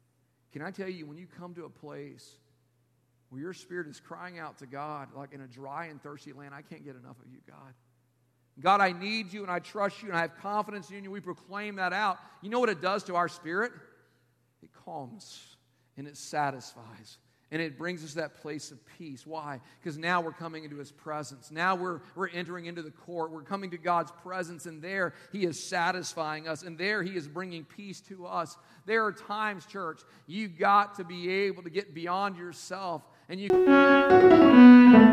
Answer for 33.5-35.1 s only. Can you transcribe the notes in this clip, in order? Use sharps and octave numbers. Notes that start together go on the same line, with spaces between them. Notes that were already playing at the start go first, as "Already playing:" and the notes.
Already playing: F#4
C#4
F#4
F#4
E4
C#4
B3
A3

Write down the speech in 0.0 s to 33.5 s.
Can I tell you, when you come to a place where your spirit is crying out to God, like in a dry and thirsty land, I can't get enough of you, God. God, I need you and I trust you and I have confidence in you. We proclaim that out. You know what it does to our spirit? It calms and it satisfies. And it brings us that place of peace. Why? Because now we're coming into His presence. Now we're, we're entering into the court. We're coming to God's presence, and there He is satisfying us, and there He is bringing peace to us. There are times, church, you've got to be able to get beyond yourself and you